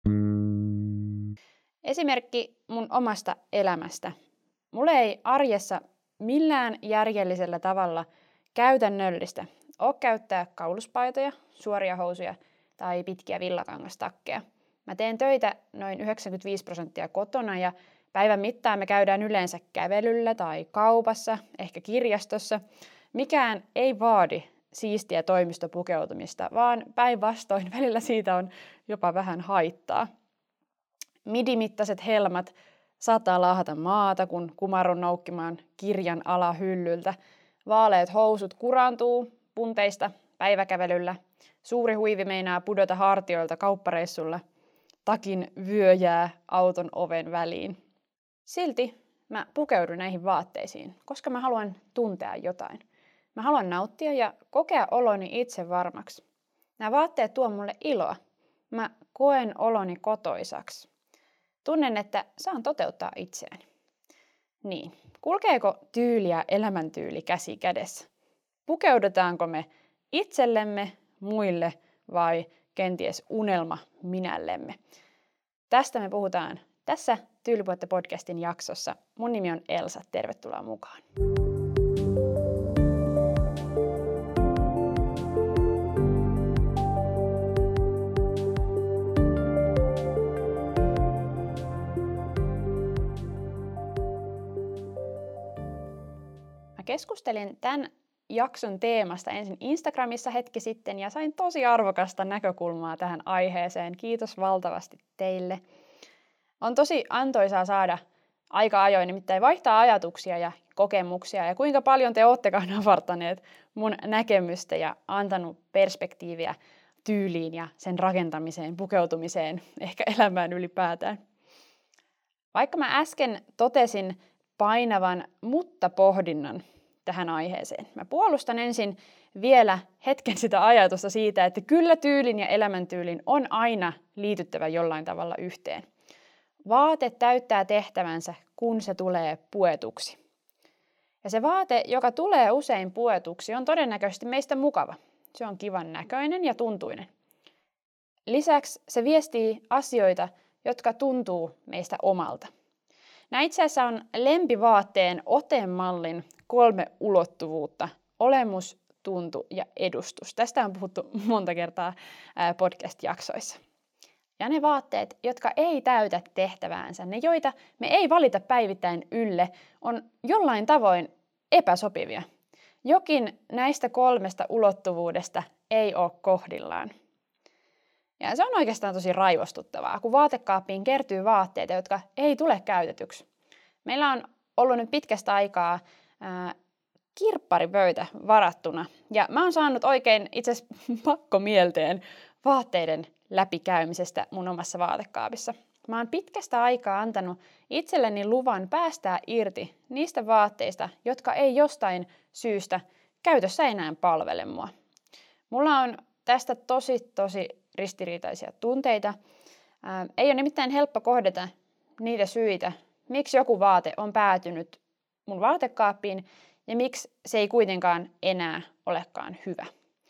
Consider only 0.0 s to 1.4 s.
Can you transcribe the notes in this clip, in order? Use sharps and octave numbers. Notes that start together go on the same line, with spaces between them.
G#2